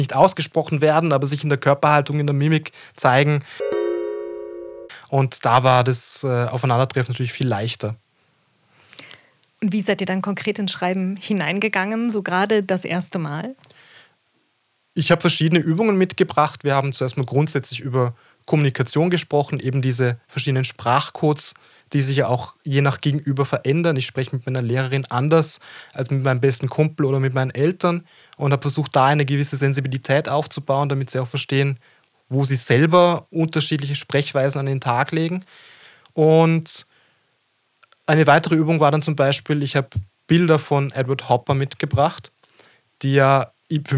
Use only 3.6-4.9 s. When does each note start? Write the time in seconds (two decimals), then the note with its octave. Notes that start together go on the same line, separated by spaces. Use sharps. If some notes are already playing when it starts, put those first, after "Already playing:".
Already playing: G#4 A#4 C5 C#5
3.72 F4 G#4